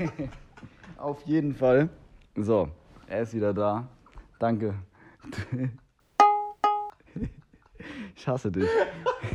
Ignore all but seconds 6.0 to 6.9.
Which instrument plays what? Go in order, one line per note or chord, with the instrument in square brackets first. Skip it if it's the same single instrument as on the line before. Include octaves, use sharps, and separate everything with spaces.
[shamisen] G#4
G#4